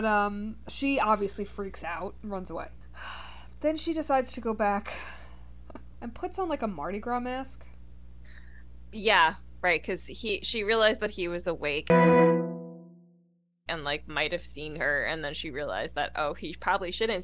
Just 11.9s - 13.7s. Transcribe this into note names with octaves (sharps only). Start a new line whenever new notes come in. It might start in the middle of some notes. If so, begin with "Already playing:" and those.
Already playing: F3 B3 E4 B4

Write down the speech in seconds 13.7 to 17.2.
and like might have seen her, and then she realized that oh, he probably shouldn't